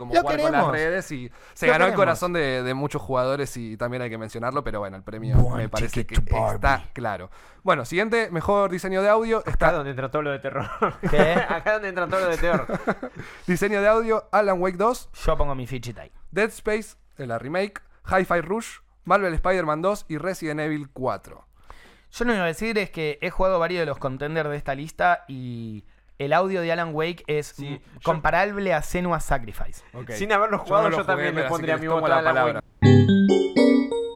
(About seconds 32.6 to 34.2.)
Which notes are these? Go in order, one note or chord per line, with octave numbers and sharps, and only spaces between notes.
G#2 C#3 G#3 B3 G4
G3
C#4 F#4 G4 A4
B3 C#4 G#4 A#4 B4 D5
A#4